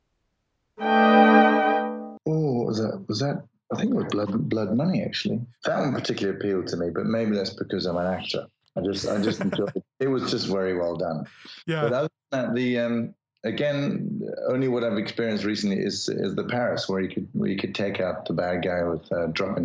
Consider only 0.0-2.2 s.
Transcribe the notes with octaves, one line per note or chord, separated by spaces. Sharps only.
A3 D4 B4 D#5 G5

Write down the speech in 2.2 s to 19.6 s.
Oh, was that was that I think it was Blood Blood Money actually. That one particularly appealed to me, but maybe that's because I'm an actor. I just I just enjoyed it. It was just very well done. Yeah. But other than that, the um again, only what I've experienced recently is is the Paris, where you could where you could take out the bad guy with uh, dropping